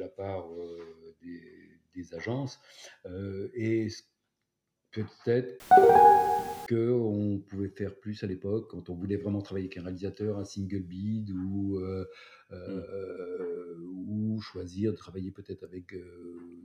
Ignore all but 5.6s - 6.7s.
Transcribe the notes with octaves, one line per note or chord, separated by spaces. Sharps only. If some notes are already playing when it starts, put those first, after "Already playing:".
F#5
G4
A#4
G5
G#5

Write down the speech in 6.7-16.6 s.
qu'on pouvait faire plus à l'époque quand on voulait vraiment travailler avec un réalisateur, un single bid ou, euh, euh, ou choisir de travailler peut-être avec euh,